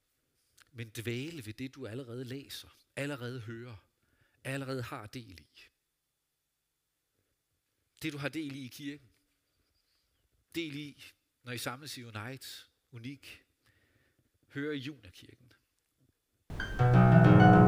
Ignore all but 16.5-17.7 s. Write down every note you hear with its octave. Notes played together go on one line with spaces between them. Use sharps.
G6
B2
B1
E3
G#1
F#5
A#2